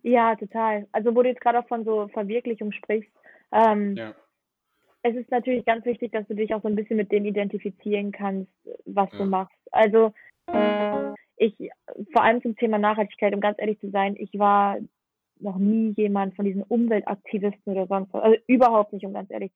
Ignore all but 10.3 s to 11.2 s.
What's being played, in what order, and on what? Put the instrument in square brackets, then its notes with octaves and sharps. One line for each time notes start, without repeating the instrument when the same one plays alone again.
[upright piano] F4
[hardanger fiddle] G#3 [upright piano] A#3 D#4
[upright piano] G#3 C#4